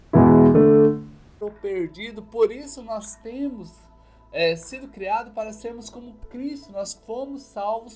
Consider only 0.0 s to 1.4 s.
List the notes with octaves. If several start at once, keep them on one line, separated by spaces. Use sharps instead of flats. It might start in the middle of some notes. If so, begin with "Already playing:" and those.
E2 B2 G#3 B3 E4
D3 A3